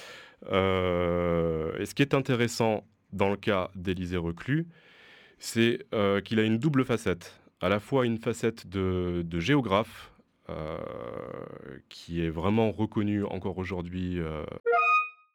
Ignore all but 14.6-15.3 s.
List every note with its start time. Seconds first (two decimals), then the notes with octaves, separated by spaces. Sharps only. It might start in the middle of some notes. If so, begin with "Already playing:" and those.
14.66 A#4
14.71 F5
14.76 D#6